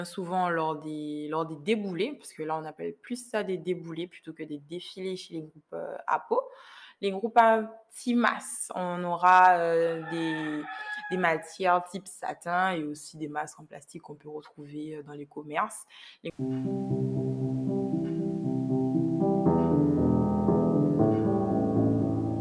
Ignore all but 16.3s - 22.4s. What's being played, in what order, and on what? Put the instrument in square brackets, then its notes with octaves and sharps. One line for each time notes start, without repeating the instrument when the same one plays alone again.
[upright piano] C3
G3
C2
C2
C3
G3
E3
G3
C3
C3
E3
G3
E2
D3
E1
E1
E2
D3
A2
G3
A1
A1
A2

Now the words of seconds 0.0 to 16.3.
souvent lors des, lors des déboulés, parce que là on appelle plus ça des déboulés plutôt que des défilés chez les groupes euh, à peau. Les groupes anti-masse, on aura euh, des, des matières type satin et aussi des masques en plastique qu'on peut retrouver euh, dans les commerces. Les